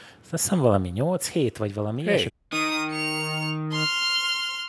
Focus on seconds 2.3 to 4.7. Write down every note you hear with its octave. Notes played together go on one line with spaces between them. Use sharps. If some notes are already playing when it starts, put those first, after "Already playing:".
D#3 D#6
C#7 F7
C6 F6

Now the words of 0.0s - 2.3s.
Azt hiszem valami 8 hét, vagy valami ilyesmi.